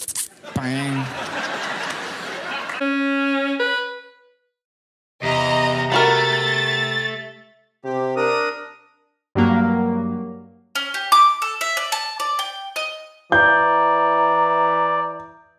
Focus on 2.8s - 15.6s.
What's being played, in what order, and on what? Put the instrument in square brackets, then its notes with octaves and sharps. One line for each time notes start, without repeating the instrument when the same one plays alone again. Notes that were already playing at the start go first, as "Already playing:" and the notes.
[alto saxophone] C#4
B4
[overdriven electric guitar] E2 [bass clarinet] C3 [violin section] D#5 A#5
[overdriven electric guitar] A3 [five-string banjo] B3 F#4 A#4 [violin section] A6
[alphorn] C3 [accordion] G4
[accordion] D4 A#4 D#6
[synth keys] G2 F#3 A#3
[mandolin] C#4
G4
D6
A4
E5
D5
A5
D5
G5
D#5
[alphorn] E3 [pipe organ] D5 [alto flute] A#5 [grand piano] G6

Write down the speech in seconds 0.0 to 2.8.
Pang.